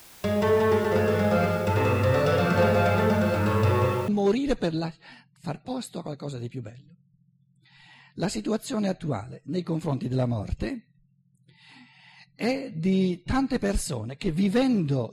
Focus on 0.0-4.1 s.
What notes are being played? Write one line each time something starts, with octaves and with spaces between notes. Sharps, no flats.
G#3
A3
A3
G#3
A3
F3
G#3
E3
G#3
F3
G#3
A2
C3
B2
C3
D3
E3
F3
A3
F3
G#3
F3
G#3
A3
G#3
F3
G#2
A2
B2
C3